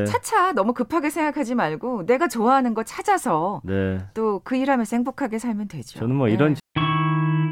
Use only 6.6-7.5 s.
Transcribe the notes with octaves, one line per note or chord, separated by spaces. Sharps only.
D#3 E4 C#6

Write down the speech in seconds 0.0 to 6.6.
차차 너무 급하게 생각하지 말고 내가 좋아하는 거 찾아서 네. 또그 일하면서 행복하게 살면 되죠. 저는 뭐 이런 네.